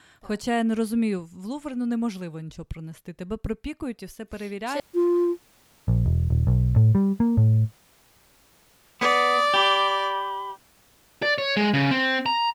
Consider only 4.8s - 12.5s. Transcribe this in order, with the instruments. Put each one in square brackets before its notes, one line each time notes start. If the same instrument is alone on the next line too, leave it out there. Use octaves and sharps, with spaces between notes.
[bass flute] F4
[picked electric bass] A#1
E1
D#1
B1
A2
G3
A#3
A2
[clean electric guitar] B3 [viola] D5 [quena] D#6
[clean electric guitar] G4 [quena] B5
[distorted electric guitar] D5
C#5
G#3
C#3
C4
A#5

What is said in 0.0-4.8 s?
Хоча я не розумію, в Лувр ну, неможливо нічого пронести. Тебе пропікують і все перевіряють.